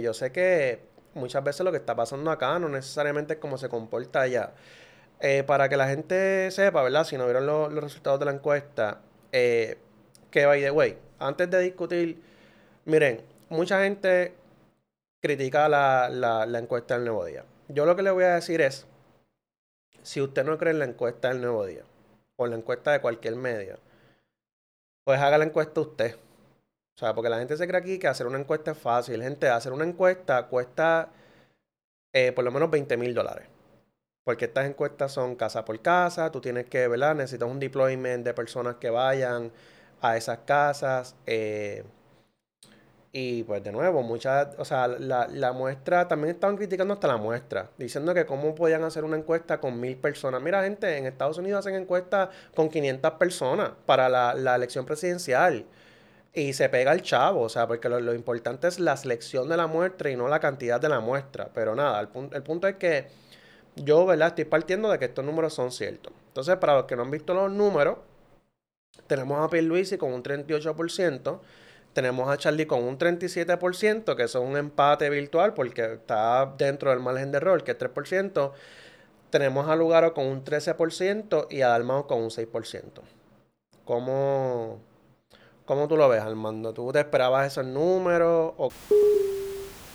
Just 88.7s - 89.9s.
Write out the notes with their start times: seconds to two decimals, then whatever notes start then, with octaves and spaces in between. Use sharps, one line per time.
88.91 G#4
89.03 G#4
89.14 G4